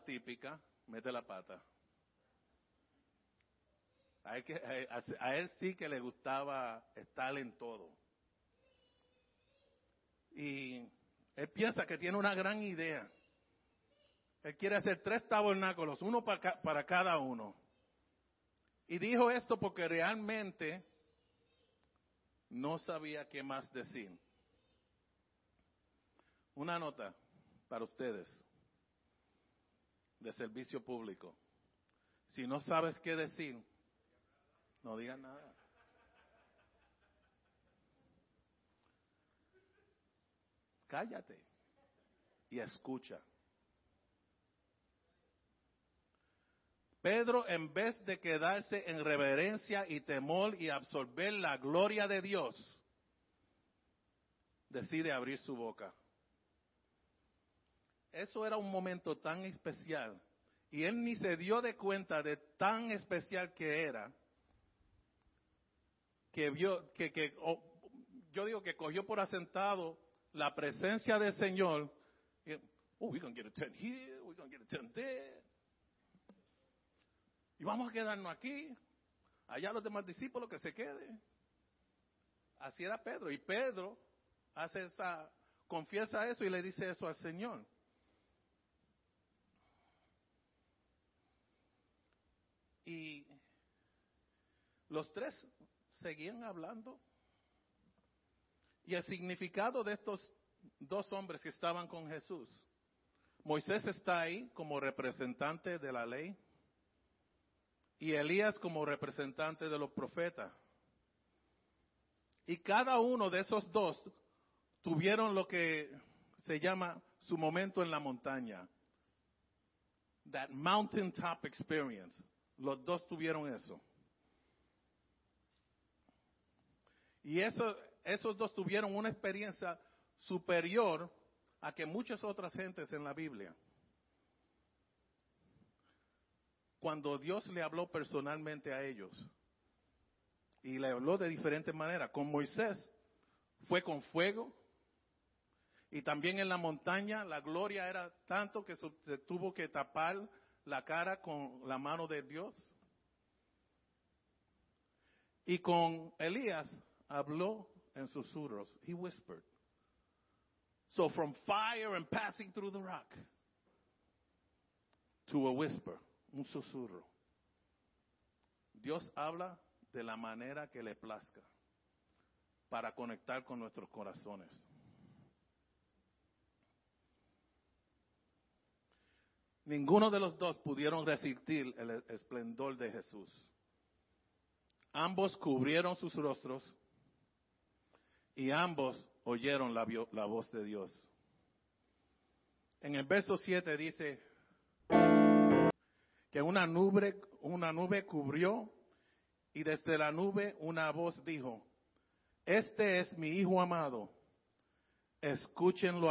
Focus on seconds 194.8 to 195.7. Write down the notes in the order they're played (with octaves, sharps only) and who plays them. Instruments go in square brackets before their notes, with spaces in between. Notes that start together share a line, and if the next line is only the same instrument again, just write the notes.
[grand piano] E3 A3 D4 F4
C3 E3 A3